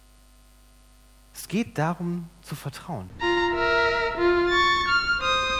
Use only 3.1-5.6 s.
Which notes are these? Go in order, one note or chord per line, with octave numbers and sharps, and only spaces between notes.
F4 A#5
A#4 E5
F4
C#6 A6
F6
C5 D#6